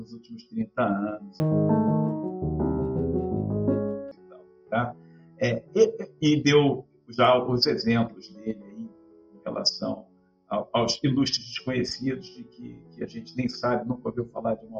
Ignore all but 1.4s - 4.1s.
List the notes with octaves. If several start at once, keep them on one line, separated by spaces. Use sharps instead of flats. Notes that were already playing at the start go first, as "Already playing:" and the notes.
Already playing: D#3
G#2
A3
D#3
D#4
F#3
D#2
C2
C3
E2
F#3
G#1
G#3
C#4